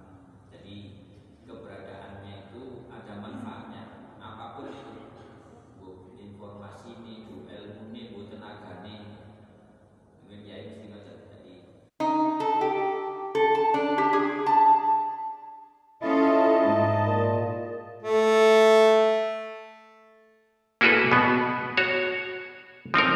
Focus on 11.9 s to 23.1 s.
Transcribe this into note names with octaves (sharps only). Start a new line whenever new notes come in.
D#4
A4
G4
A4
A5
D4
G4
G#4
A5
C#4 E4 F4 A4 D#5 A5
G#2
A#2
A3
A#3 E4 F#4 G#4 A4 B4
B2 B3
F#4 C#5
F3 C4 D#4 A#4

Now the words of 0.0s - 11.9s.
jadi keberadaannya itu ada manfaatnya apa pun itu bu informasi ini bu ilmu ini bu tenaga ini dengan ya mesti jadi